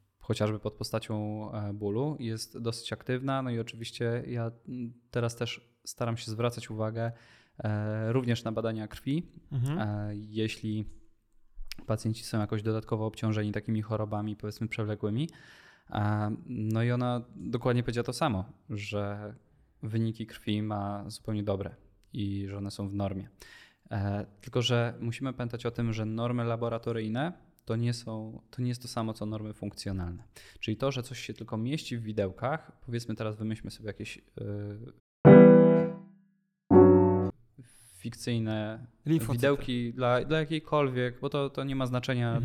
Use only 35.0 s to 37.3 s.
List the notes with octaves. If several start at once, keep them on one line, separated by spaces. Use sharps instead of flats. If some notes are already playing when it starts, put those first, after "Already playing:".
E3 G3 B3 E4
G2 F#3 C#4 F#4